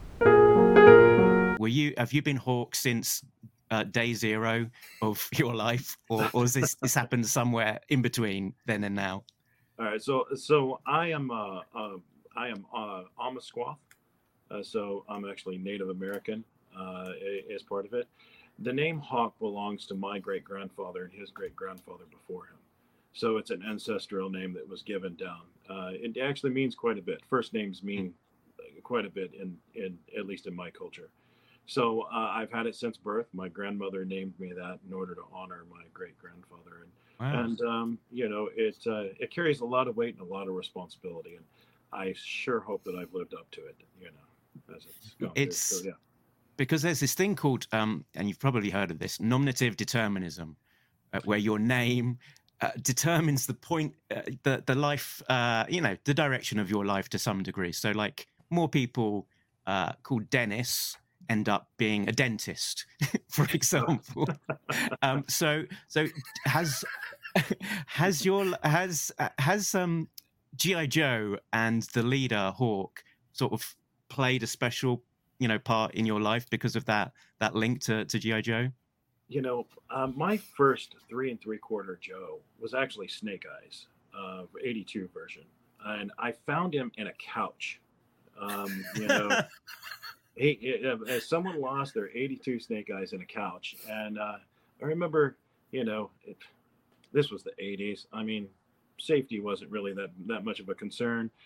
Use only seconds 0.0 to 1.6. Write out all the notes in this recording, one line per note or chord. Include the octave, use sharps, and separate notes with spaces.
A#4
A#2 G#4
F#3 A#3
G#4
A#2 A#4
F#3 A#3